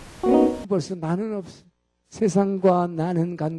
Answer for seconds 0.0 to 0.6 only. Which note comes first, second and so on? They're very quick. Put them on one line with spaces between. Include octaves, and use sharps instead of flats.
F#4 A#3 B3 C#4 D#4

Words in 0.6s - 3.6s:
벌써 나는 없어. 세상과 나는 간